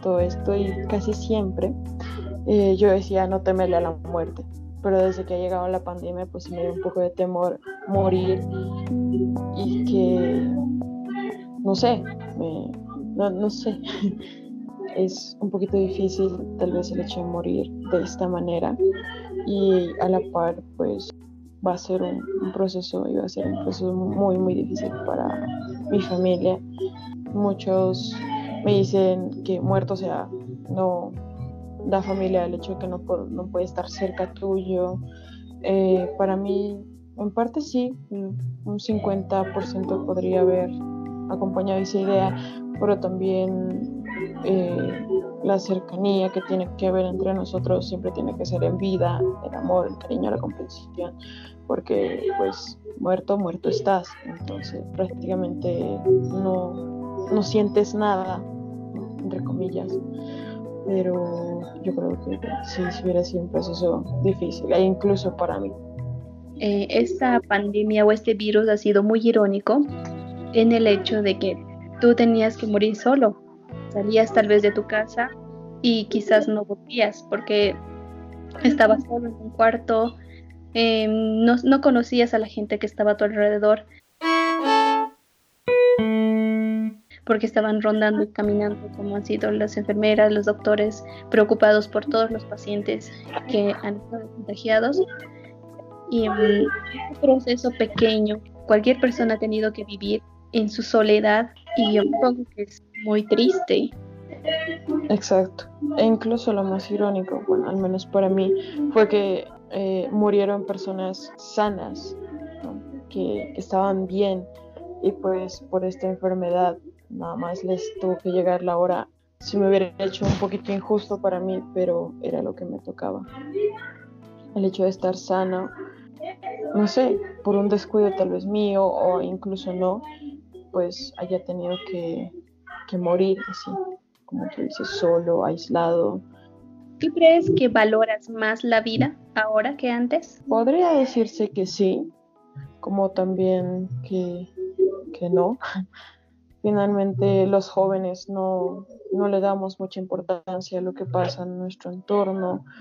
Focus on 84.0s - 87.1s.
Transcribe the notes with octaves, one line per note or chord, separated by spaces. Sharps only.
E4 C#6
C#4 A4
B4
A3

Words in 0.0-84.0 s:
todo esto y casi siempre, eh, yo decía no temerle a la muerte, pero desde que ha llegado la pandemia pues me dio un poco de temor morir y que, no sé, no, no sé, es un poquito difícil tal vez el hecho de morir de esta manera y a la par pues va a ser un, proceso y va a ser un proceso muy muy difícil para mi familia. Muchos me dicen que muerto sea no da familia el hecho de que no, no puede estar cerca tuyo. Eh, para mí en parte sí un 50% podría haber acompañado esa idea pero también eh, la cercanía que tiene que haber entre nosotros siempre tiene que ser en vida, el amor, el cariño, la comprensión, porque pues muerto, muerto estás, entonces prácticamente no, no sientes nada, entre comillas, pero yo creo que sí, hubiera sido un proceso difícil, e incluso para mí. Eh, esta pandemia o este virus ha sido muy irónico en el hecho de que tú tenías que morir solo, salías tal vez de tu casa y quizás no volvías porque estabas solo en un cuarto, em, no, no, conocías a la gente que estaba a tu alrededor